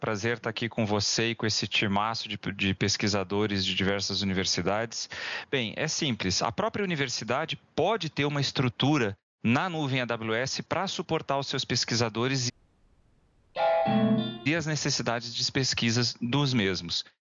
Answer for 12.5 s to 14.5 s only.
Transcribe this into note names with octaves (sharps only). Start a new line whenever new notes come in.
C5 D5 E5 F5 G5 G#5
B2 E3 G#3 A3 E4
F4